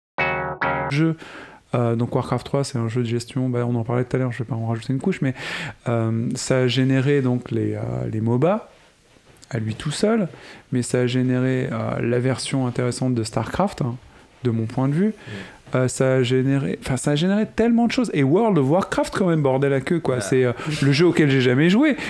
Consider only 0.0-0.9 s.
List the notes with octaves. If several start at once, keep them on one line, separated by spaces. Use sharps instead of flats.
D#2 C#3 F#3 F#4
D#2 C#3 F#3 C#4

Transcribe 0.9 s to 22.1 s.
jeux. Donc Warcraft 3 c'est un jeu de gestion, bah, on en parlait tout à l'heure, je vais pas en rajouter une couche, mais ça a généré donc les, les MOBA à lui tout seul, mais ça a généré la version intéressante de StarCraft, hein, de mon point de vue. Euh, ça a généré, enfin ça a généré tellement de choses. Et World of Warcraft quand même bordel à queue quoi. C'est euh, le jeu auquel j'ai jamais joué,